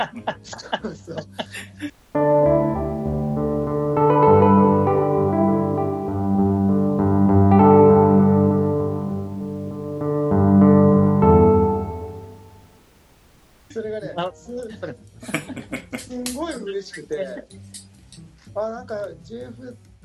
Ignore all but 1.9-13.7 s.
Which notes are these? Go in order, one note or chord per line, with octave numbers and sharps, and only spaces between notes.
D3 D4
D2 E4
D2 G4
D2
D3
D3
D3 A4
B4
G2 A4
B4
D3
D3 G4
G2
E4
D3
G2 G4
G2
G2
D3
G2
G2
G4
D3 A4
G2
D3
D3
G2
G2
D3
D3
D3
G2
D3
G2
E2 A4